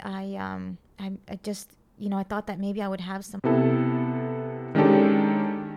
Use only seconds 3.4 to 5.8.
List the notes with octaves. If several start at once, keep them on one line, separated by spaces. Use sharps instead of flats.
C3 B3 E4 A4
D#3 G#3 C#4 D4 G4 A4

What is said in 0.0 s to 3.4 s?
i um I, I just you know, I thought that maybe I would have some